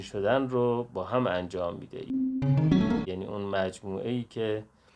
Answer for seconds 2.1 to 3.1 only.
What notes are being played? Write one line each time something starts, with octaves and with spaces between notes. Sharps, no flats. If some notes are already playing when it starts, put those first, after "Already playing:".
Already playing: C4
C#3
D#3
F#3 C#4
A3
A#3